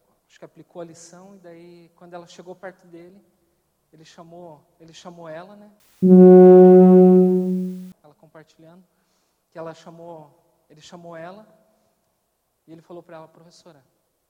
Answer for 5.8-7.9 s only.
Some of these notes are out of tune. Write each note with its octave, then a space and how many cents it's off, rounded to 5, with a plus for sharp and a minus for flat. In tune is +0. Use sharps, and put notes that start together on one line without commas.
F#3 -15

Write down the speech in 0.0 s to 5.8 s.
acho que aplicou a lição, e daí, quando ela chegou perto dele, ele chamou, ele chamou ela, né?